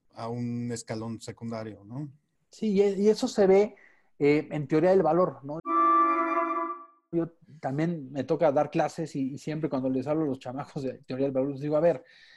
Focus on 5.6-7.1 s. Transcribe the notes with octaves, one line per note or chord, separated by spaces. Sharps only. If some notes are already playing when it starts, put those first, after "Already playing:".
C#4 E4 F4 D6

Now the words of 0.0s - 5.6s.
a, un escalón secundario, ¿no? Sí, y eso se ve eh, en teoría del valor, ¿no?